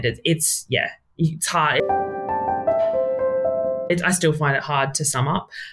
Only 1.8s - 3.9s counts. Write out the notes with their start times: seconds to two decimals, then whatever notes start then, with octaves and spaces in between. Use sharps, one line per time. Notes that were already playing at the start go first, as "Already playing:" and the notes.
Already playing: G4 C5 D5
1.89 G5
2.29 A5
2.48 G5
2.67 E5
2.93 C5
3.19 C5
3.44 E5
3.65 C5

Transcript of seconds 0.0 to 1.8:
It's, it's yeah it's hard.